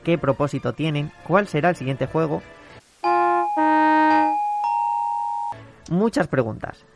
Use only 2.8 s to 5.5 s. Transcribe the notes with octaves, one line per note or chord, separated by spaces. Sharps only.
F4 G#5
D#4
G#5
A#5